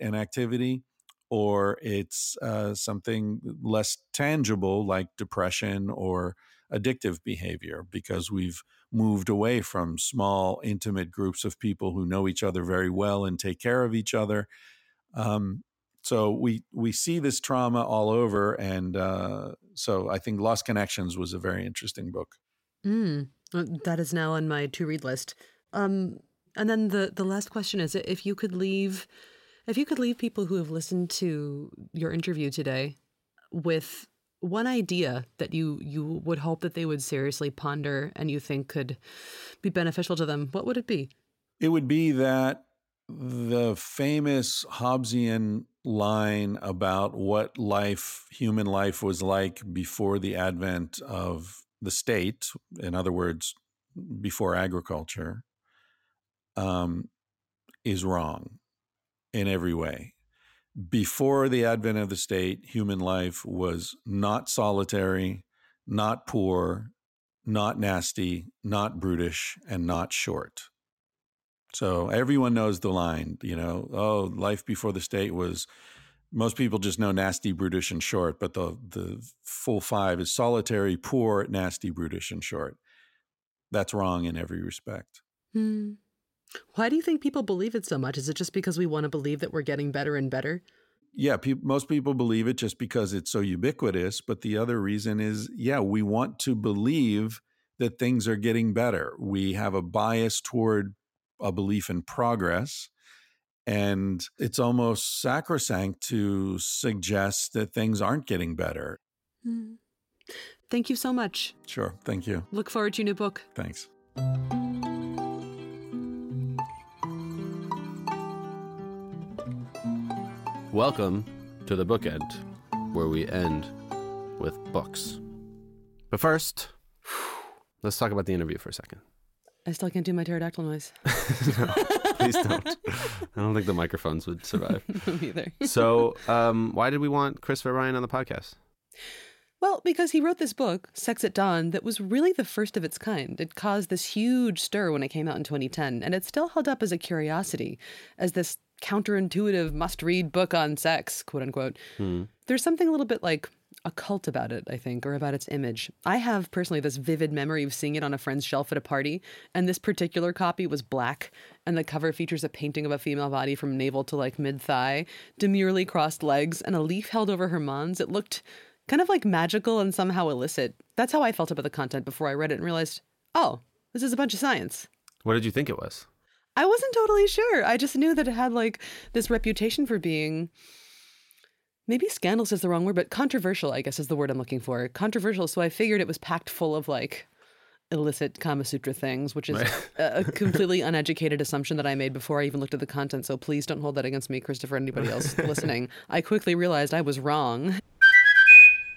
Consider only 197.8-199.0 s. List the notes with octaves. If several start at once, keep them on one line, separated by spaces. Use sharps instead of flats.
G6
B6
G#6
G6
D#7